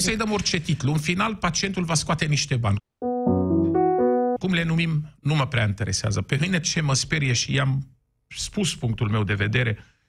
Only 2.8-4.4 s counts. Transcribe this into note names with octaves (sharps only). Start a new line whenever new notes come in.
B3
F#2
E3
F#4
B3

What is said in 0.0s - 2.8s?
să-i dăm orice titlu. În final, pacientul va scoate niște bani.